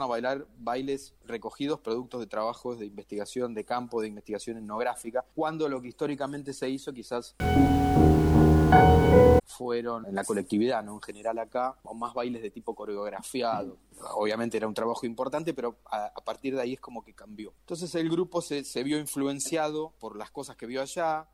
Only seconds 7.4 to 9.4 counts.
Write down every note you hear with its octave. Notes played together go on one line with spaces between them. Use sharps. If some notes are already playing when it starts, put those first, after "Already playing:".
Already playing: E1 F#5
C#3
D#2
D#2
E1 F#5
E1 B4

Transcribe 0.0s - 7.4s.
a bailar bailes recogidos, productos de trabajos de investigación de campo, de investigación etnográfica, cuando lo que históricamente se hizo quizás